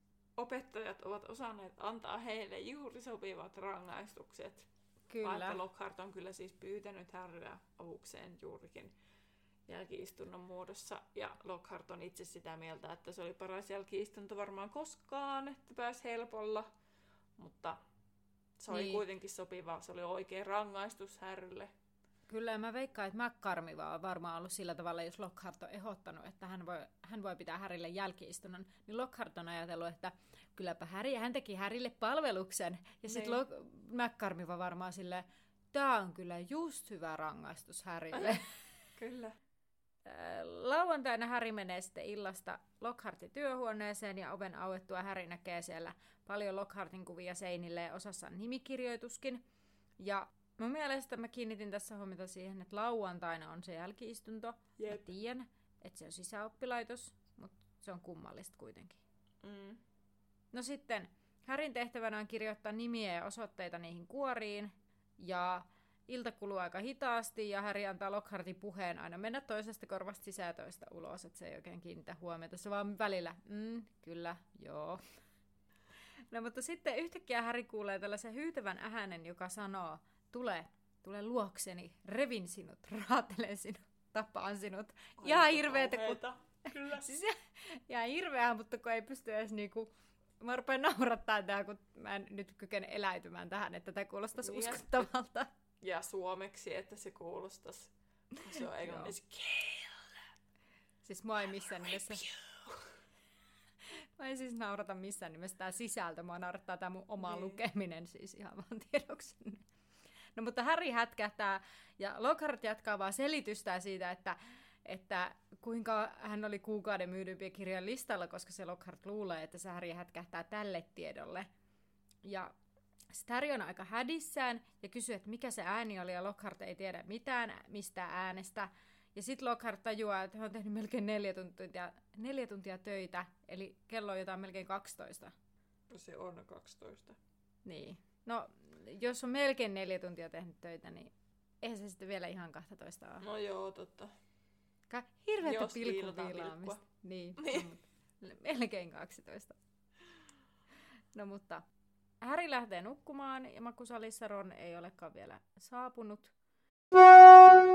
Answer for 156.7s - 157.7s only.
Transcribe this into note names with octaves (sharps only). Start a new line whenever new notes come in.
F#4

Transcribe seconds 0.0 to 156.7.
opettajat ovat osanneet antaa heille juuri sopivat rangaistukset. Kyllä. Vaikka Lockhart on kyllä siis pyytänyt Harryä avukseen juurikin jälkiistunnon muodossa. Ja Lockhart on itse sitä mieltä, että se oli paras jälkiistunto varmaan koskaan, että pääsi helpolla. Mutta se oli niin. kuitenkin sopiva, se oli oikea rangaistus Härrylle. Kyllä, ja mä veikkaan, että McCarmiva on varmaan ollut sillä tavalla, jos Lockhart on ehdottanut, että hän voi, hän voi pitää Härille jälkiistunnon, niin Lockhart on ajatellut, että kylläpä Häri, hän teki Härille palveluksen. Ja sitten niin. McCarmiva varmaan sille tämä on kyllä just hyvä rangaistus Härille. kyllä. Lauantaina Häri menee sitten illasta Lockhartin työhuoneeseen ja oven auettua Häri näkee siellä paljon Lockhartin kuvia seinille ja osassa on nimikirjoituskin. Ja mun mielestä mä kiinnitin tässä huomiota siihen, että lauantaina on se jälkiistunto. Jep. Mä tiedän, että se on sisäoppilaitos, mutta se on kummallista kuitenkin. Mm. No sitten, Härin tehtävänä on kirjoittaa nimiä ja osoitteita niihin kuoriin. Ja Ilta kuluu aika hitaasti ja Häri antaa Lockhartin puheen aina mennä toisesta korvasta sisätoista ulos, että se ei oikein kiinnitä huomiota. Se vaan välillä, mm, kyllä, joo. No mutta sitten yhtäkkiä Häri kuulee tällaisen hyytävän äänen, joka sanoo, tule, tule luokseni, revin sinut, raatelen sinut, tapaan sinut. Aika ja hirveetä, kun... Kyllä. siis ja, ja hirveää, mutta kun ei pysty edes niinku... Mä rupean naurattaa tää, kun mä en nyt kykene eläytymään tähän, että tämä kuulostaisi niin, uskottavalta ja suomeksi, että se kuulostaisi. Se on englanniksi kill. Siis mua ei missään nimessä... Mä en siis naurata missään nimessä tämä sisältö, mua naurattaa tämä mun oma ei. lukeminen siis ihan vaan tiedoksi. No mutta Harry hätkähtää ja Lockhart jatkaa vaan selitystää siitä, että, että kuinka hän oli kuukauden myydympiä kirjan listalla, koska se Lockhart luulee, että se Harry hätkähtää tälle tiedolle. Ja sitten Harry on aika hädissään ja kysyy, että mikä se ääni oli, ja Lockhart ei tiedä mitään mistä äänestä. Ja sitten Lockhart tajuaa, että hän on tehnyt melkein neljä tuntia, neljä tuntia töitä, eli kello on jotain melkein 12. Se on 12. Niin. No, jos on melkein neljä tuntia tehnyt töitä, niin eihän se sitten vielä ihan 12 ole. No joo, totta. Ka- hirveätä pilkkuviilaamista. pilkkua. Niin, Niin. no, melkein 12. No mutta Häri lähtee nukkumaan ja makusalissa Ron ei olekaan vielä saapunut.